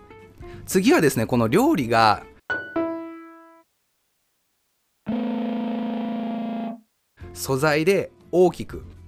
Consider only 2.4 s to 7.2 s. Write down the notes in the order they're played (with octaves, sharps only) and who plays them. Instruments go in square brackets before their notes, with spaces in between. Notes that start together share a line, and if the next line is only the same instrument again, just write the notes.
[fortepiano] F#6
E4
[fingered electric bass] A3 B3